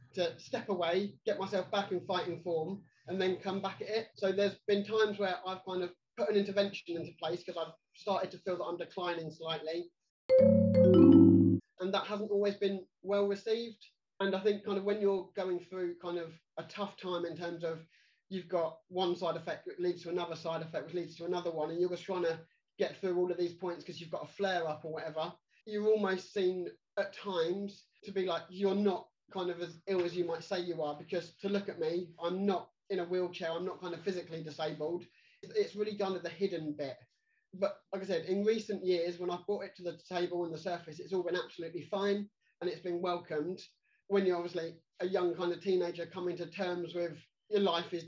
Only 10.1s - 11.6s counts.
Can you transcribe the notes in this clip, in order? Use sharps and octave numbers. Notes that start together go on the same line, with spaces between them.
C5
G#2 F#3 A3 C#5
G#2 F#3 A3 C5
F#4
E4
C4
C#4
G#2 F#3 A3 E4